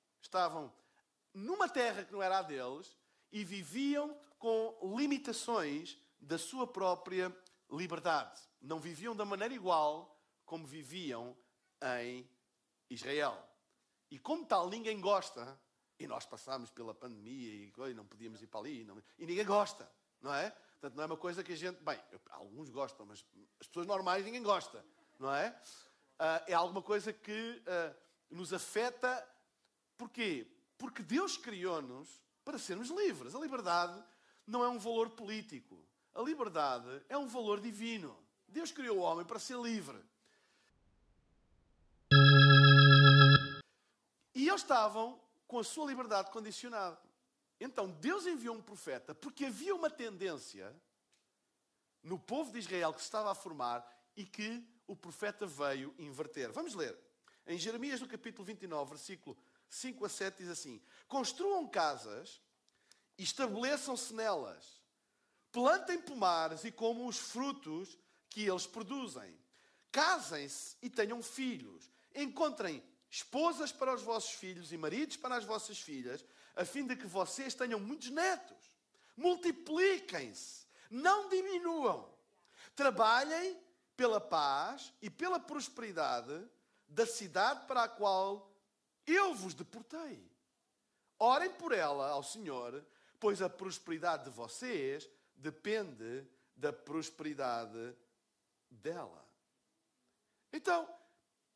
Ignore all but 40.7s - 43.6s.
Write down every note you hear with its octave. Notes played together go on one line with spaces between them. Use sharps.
C#3 E6 G#6